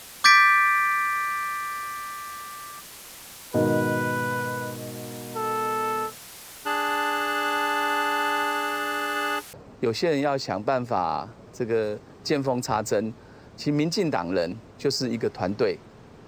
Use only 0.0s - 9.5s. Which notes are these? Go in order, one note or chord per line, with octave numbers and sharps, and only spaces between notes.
D6 G6 A6 B6 D7
G#2 B2 D#3 B4
A4
D4 G#4 A5 F#6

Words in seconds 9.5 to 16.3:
有些人要想办法这个见缝插针，其实民进党人就是一个团队。